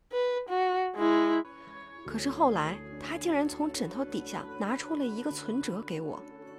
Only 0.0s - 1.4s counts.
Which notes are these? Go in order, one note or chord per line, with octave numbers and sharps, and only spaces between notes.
B4
F#4
G#3 E4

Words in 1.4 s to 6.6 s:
可是后来她竟然从枕头底下拿出了一个存折给我，